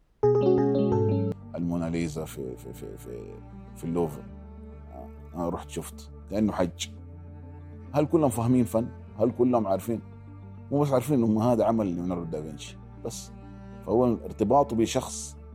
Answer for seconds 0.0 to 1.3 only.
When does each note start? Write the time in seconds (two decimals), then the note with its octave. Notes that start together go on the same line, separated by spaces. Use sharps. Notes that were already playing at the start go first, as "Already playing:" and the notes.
0.23 B2 G#4
0.35 G#4
0.41 G#3 C#4 F#4
0.58 B2 G#4
0.75 G#3 C#4
0.92 G#2 A4
1.09 F#3 C#4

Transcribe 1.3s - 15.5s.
الموناليزا في في في في, في اللوفر أنا رحت شفت كأنه حج هل كلهم فاهمين فن؟ هل كلهم عارفين؟ مو بس عارفين إنه هذا عمل ليوناردو دافنشي بس فهو ارتباطه بشخص